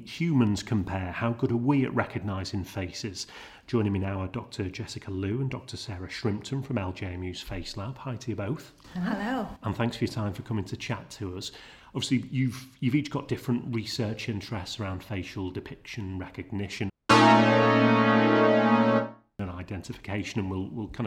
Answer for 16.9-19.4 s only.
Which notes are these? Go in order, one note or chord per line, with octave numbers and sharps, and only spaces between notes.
A#2 A3 C#4 D#4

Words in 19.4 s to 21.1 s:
and identification, and we'll we'll kind